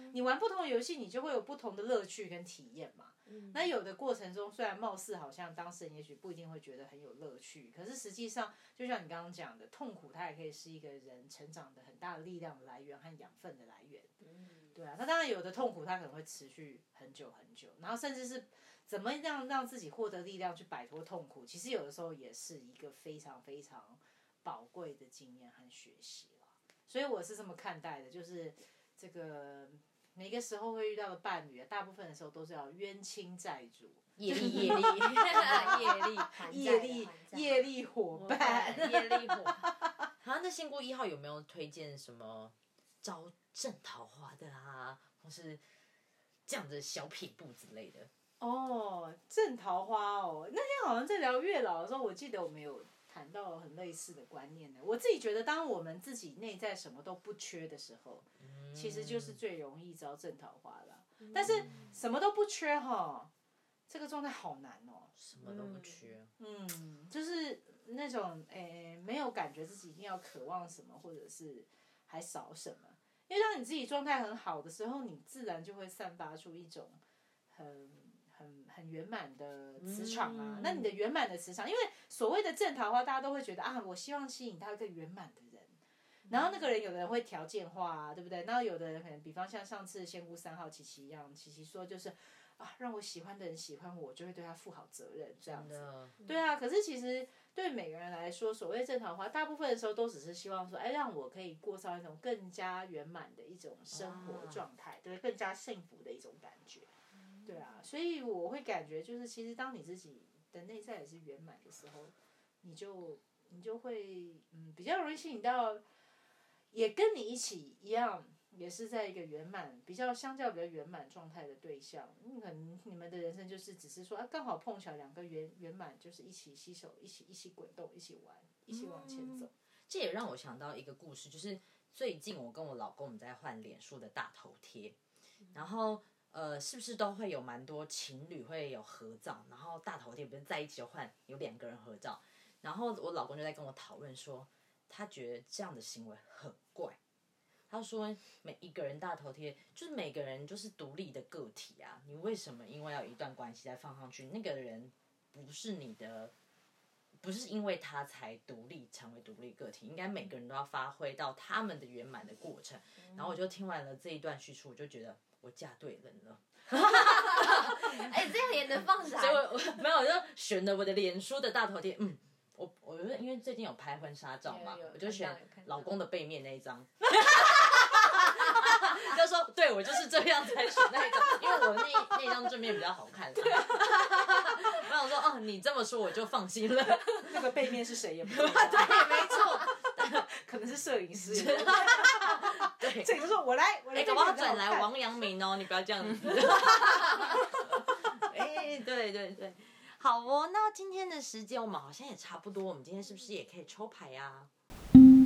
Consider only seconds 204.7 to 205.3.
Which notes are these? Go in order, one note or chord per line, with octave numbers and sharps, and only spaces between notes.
C4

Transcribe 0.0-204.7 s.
你玩不同的游戏，你就会有不同的乐趣跟体验嘛。那有的过程中，虽然貌似好像当事人也许不一定会觉得很有乐趣，可是实际上，就像你刚刚讲的，痛苦它也可以是一个人成长的很大的力量的来源和养分的来源。对啊，那当然有的痛苦它可能会持续很久很久，然后甚至是怎么样让自己获得力量去摆脱痛苦，其实有的时候也是一个非常非常宝贵的经验和学习了。所以我是这么看待的，就是这个每个时候会遇到的伴侣啊，大部分的时候都是要冤亲债主、业力、业力、业力、业力、业力伙伴、业力伙。好，那仙姑一号有没有推荐什么招？正桃花的啊，或是这样的小品部之类的。哦，正桃花哦，那天好像在聊月老的时候，我记得我们有谈到很类似的观念的。我自己觉得，当我们自己内在什么都不缺的时候，其实就是最容易招正桃花了。但是什么都不缺哈，这个状态好难哦。什么都不缺，嗯，就是那种诶，没有感觉自己一定要渴望什么，或者是还少什么。因为当你自己状态很好的时候，你自然就会散发出一种很很很圆满的磁场啊。那你的圆满的磁场，因为所谓的正桃花，大家都会觉得啊，我希望吸引到一个圆满的人。然后那个人，有的人会条件化啊，对不对？然后有的人可能，比方像上次仙姑三号琪琪一样，琪琪说就是。啊，让我喜欢的人喜欢我，就会对他负好责任，这样子。对啊，可是其实对每个人来说，所谓正桃花，大部分的时候都只是希望说，哎，让我可以过上一种更加圆满的一种生活状态，对，更加幸福的一种感觉。对啊，所以我会感觉，就是其实当你自己的内在也是圆满的时候，你就你就会嗯比较容易吸引到，也跟你一起一样。也是在一个圆满、比较相较比较圆满状态的对象，可能你们的人生就是只是说啊，刚好碰巧两个圆圆满，就是一起携手，一起一起滚动，一起玩，一起往前走。这也让我想到一个故事，就是最近我跟我老公我们在换脸书的大头贴，然后呃，是不是都会有蛮多情侣会有合照，然后大头贴不是在一起就换有两个人合照，然后我老公就在跟我讨论说，他觉得这样的行为很怪。他说：“每一个人大头贴，就是每个人就是独立的个体啊！你为什么因为要一段关系再放上去？那个人不是你的，不是因为他才独立成为独立个体。应该每个人都要发挥到他们的圆满的过程。”然后我就听完了这一段叙述，我就觉得我嫁对人了。哎，这样也能放 闪？所以我没有，我就选了我的脸书的大头贴。嗯，我我觉得因为最近有拍婚纱照嘛，我就选老公的背面那一张。就说对我就是这样才选那张，因为我那那张正面比较好看。我想说，哦，你这么说我就放心了。那个背面是谁也不知道。对，没错，可能是摄影师。对，这就说我来，我来。搞不好转来王阳明哦，你不要这样子。对对对对，好哦。那今天的时间我们好像也差不多，我们今天是不是也可以抽牌呀、